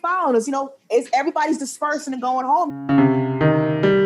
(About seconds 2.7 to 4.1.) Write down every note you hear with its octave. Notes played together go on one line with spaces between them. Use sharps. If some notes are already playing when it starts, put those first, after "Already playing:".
Already playing: C#3
C#3
C3
D#3
G3